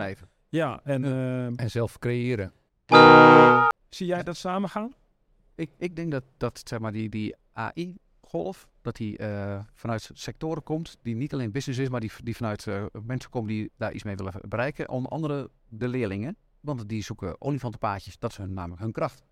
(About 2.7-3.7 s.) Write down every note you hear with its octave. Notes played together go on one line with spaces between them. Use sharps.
B2 D#3 A#4 G#5 D#6 F6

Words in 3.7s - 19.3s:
zie jij dat samen gaan? Ik, ik denk dat, dat zeg maar, die, die AI-golf, dat die eh, vanuit sectoren komt, die niet alleen business is, maar die, die vanuit eh, mensen komen die daar iets mee willen bereiken. Onder andere de leerlingen, want die zoeken olifantenpaadjes, dat is hun, namelijk hun kracht.